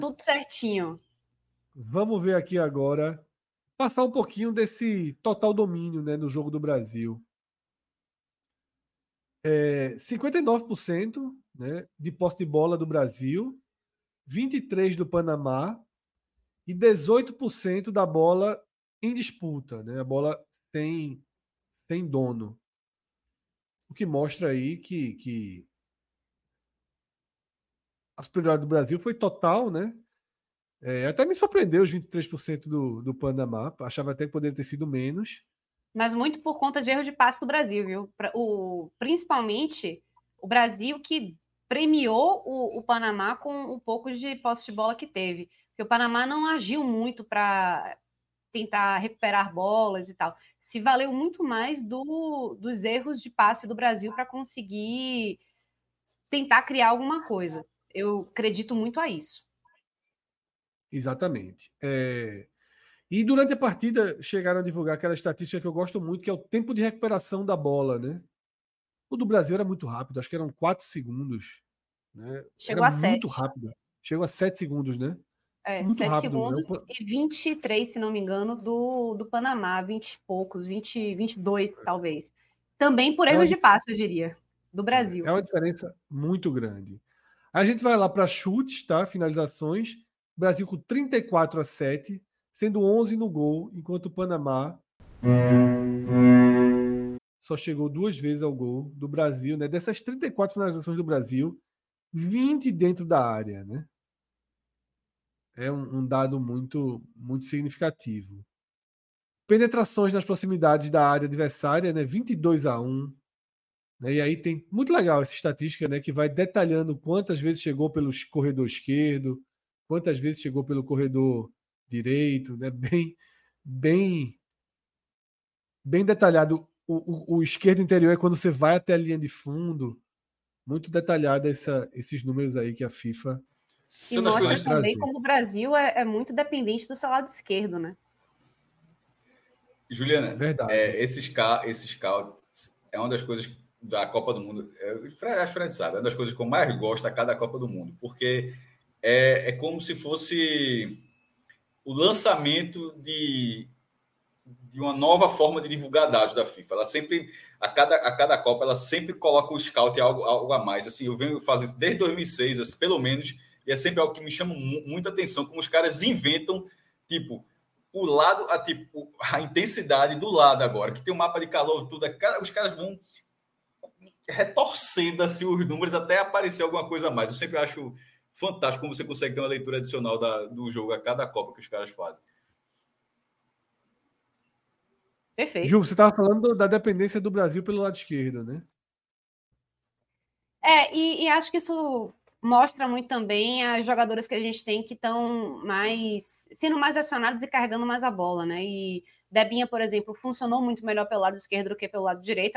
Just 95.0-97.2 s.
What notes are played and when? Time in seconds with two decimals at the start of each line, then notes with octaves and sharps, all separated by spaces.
95.24 B2
96.08 B2